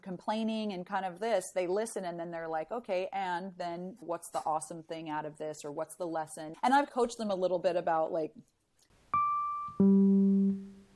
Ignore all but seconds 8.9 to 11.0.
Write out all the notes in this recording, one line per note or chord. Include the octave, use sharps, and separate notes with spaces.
D6
G3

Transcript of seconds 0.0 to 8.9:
complaining and kind of this, they listen and then they're like, okay, and then what's the awesome thing out of this or what's the lesson? And I've coached them a little bit about like